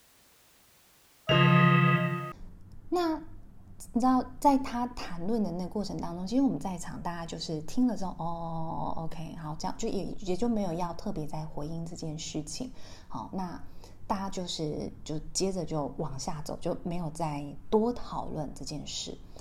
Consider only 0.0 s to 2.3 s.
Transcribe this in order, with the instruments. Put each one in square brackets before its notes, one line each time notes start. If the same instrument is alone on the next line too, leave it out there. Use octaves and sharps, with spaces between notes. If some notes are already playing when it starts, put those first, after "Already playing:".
[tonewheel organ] C#3 E3 [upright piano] F3 F7 [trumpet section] D#5